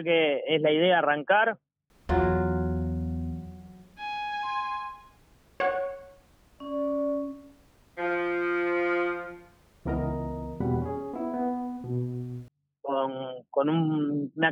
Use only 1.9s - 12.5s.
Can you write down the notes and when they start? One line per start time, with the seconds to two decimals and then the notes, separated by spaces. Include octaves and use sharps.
2.09 E2 F#3 F4 F#4
3.99 G#5
4.42 C6
5.60 C#5 F#5 C#6
6.60 C#4 D5
7.98 F3
9.85 C#2 E3 B3 A#4 D#5 A#5
10.60 E2 B2 G3 F#5 B5
10.82 C#4 G#4
11.14 B3 E4
11.34 B3
11.84 B2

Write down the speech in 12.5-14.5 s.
con, con una